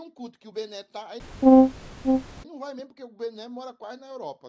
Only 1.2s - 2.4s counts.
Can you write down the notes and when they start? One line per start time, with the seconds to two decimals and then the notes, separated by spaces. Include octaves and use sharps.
1.43 C4
2.06 C4